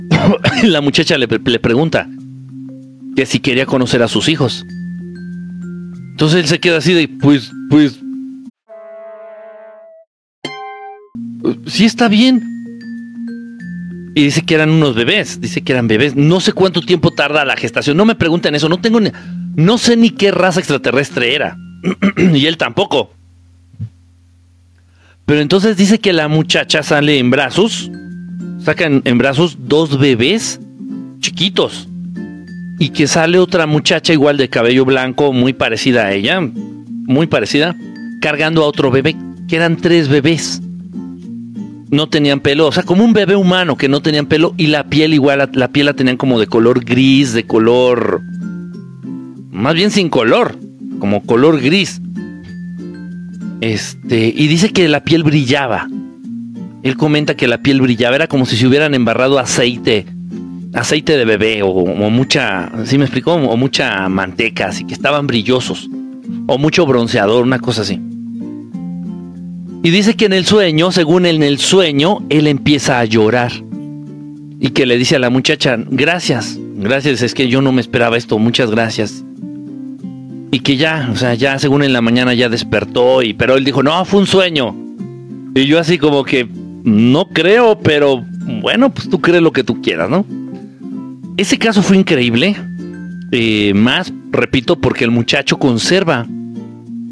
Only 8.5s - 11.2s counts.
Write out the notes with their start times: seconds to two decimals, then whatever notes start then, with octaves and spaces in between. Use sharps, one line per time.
8.69 G#3 A3 E5
10.45 G#4 G5 C6